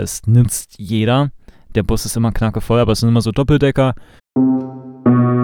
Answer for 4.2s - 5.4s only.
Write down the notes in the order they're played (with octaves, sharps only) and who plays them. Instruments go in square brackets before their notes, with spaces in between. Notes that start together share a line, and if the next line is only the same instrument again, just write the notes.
[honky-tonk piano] C3
B2